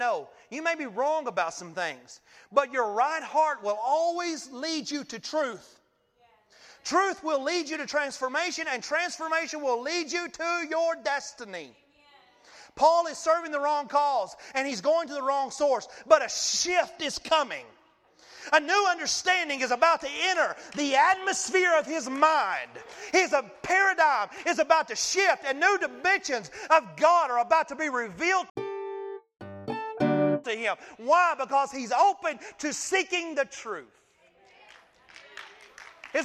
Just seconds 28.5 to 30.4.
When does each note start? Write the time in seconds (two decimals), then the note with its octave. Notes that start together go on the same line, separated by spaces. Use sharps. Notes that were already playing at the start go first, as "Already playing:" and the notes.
28.57 G4 A4
29.41 G2
29.68 A4 G#5 A5
30.00 D3 G3 A#3 D4 F#4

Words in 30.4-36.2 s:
to him. Why? Because he's open to seeking the truth. His